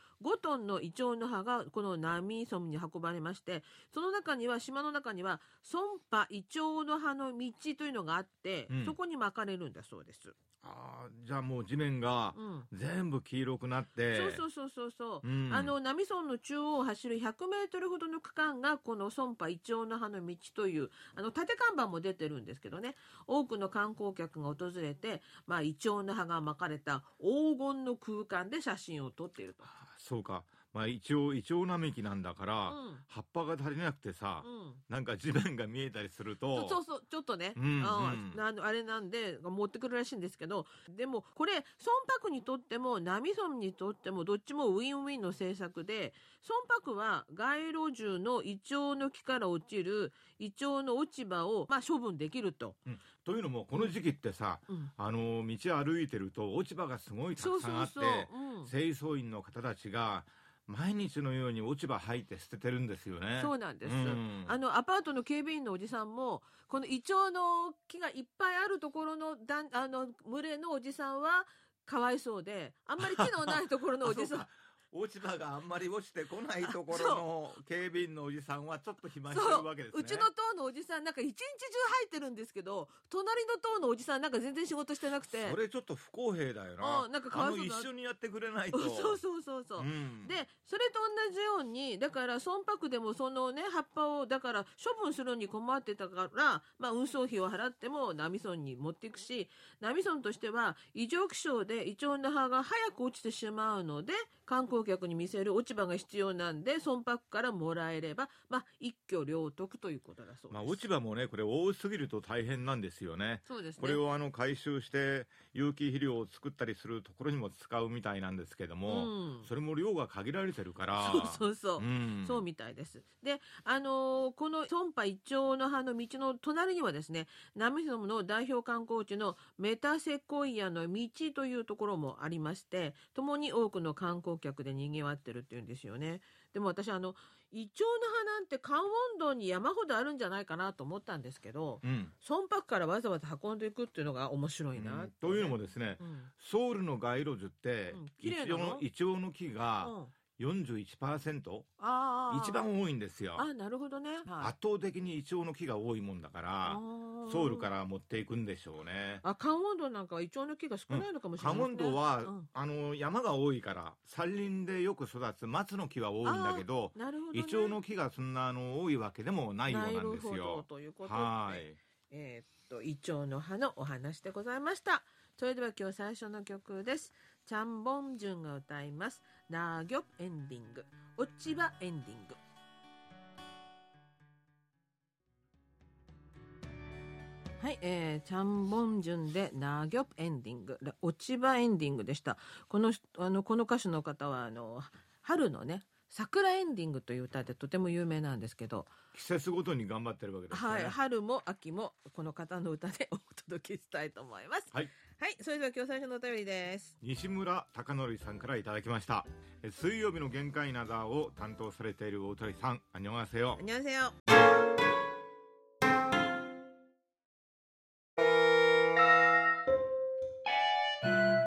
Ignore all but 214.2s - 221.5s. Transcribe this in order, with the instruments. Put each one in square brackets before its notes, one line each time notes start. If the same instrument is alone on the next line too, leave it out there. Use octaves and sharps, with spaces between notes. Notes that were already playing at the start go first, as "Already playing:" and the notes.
[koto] A#3 C#4 F4 A4 C5 D5
B4 C#5
C4
F4
[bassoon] E3 [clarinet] A#4
[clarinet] F5 [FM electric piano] E6 A#6
[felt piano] C5
[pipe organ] D5 [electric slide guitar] E5 F#5 G#5
[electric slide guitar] B2 G3 F4 [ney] E5 [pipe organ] F#6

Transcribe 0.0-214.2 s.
5トンのイチョウの葉がこの波村に運ばれまして、その中には、島の中には、村波イチョウの葉の道というのがあって、うんそこに巻かれるんだそうです。あーじゃあもう地面がうん。全部黄色くなって、そうそうそうそうそう、うん。あの波村の中央を走る100メートルほどの区間がこの村波イチョウの葉の道というあの縦看板も出てるんですけどね。多くの観光客が訪れて、まあ、イチョウの葉が巻かれた黄金の空間で写真を撮っていると。あそうか。まあ一応イチョウ並木なんだから、うん。葉っぱが足りなくてさ、うん。なんか地面が見えたりするとそうそうちょっとね、うんあうん。あのあれなんで持ってくるらしいんですけどでもこれ村泊にとっても波村にとってもどっちもウィンウィンの政策で村泊は街路樹のイチョウの木から落ちるイチョウの落ち葉を、まあ、処分できると。うん。というのもこの時期ってさ、うん。あの道歩いてると落ち葉がすごいたくさんあって清掃員の方たちが毎日のように落ち葉吐いて捨ててるんですよね。そうなんです、うん。あのアパートの警備員のおじさんもこのイチョウの木がいっぱいあるところのだんあの群れのおじさんはかわいそうであんまり木のないところのおじさん落ち葉があんまり落ちてこないところの警備員のおじさんはちょっと暇してるわけですね。うちの棟のおじさんなんか一日中入ってるんですけど隣の棟のおじさんなんか全然仕事してなくてそれちょっと不公平だよな。うんなんかかわい一緒にやってくれないと。そうそうそうそう、うんでそれと同じようにだから村泊でもそのね葉っぱをだから処分するのに困ってたから、まあ、運送費を払っても波村に持っていくし波村としては異常気象でイチョウの葉が早く落ちてしまうので観光光客に見せる落ち葉が必要なんで村泊からもらえれば、まあ、一挙両得ということだそうです。まあ、落ち葉もねこれ多すぎると大変なんですよね。そうですねこれをあの回収して有機肥料を作ったりするところにも使うみたいなんですけども、うんそれも量が限られてるから。そうそうそう。うんそうみたいです。で、あのーこの損波一丁の葉の道の隣にはですね、波ソムの代表観光地のメタセコイアの道というところもありまして、共に多くの観光客で賑わってるっていうんですよね。でも私、あの、イチョウの葉なんて関温道に山ほどあるんじゃないかなと思ったんですけど、うん。損泊からわざわざ運んでいくっていうのが面白いな、うん。というのもですね、うん。ソウルの街路樹ってうん。綺イチョウのイチョウの木うがん41%、ああ一番多いんですよ。あなるほどね、はい圧倒的にイチョウの木が多いもんだからソウルから持っていくんでしょうね。あ、関温道なんかはイチョウの木が少ないのかもしれないカですね。モンドは、うんあの山が多いから山林でよく育つ松の木は多いんだけど、なるほど、ね。イチョウの木がそんなあの多いわけでもないようなんですなるほどよ。ということではい。えーっと、イチョウの葉のお話でございました。それでは今日最初の曲です。チャンボンジュンが歌います。ナーギョエンディング。落ち葉エンディング。はい、えー、チャンボンジュンでナーギョプエンディング、落ち葉エンディングでした。この、あの、この歌手の方は、あの、春のね、桜エンディングという歌でとても有名なんですけど、季節ごとに頑張ってるわけですね。はい、春も秋もこの方の歌で お届けしたいと思います。はい。はい、それでは今日最初のお便りです。西村貴則さんからいただきました。え水曜日の限界などを担当されている大鳥さん、あにょがせよにちは。